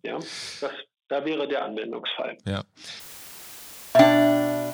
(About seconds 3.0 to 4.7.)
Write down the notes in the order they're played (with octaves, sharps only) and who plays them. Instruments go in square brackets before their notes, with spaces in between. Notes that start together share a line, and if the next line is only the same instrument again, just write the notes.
[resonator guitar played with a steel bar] B2 D4 [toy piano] E5 G5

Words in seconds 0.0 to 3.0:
Ja, das, da wäre der Anwendungsfall. Ja.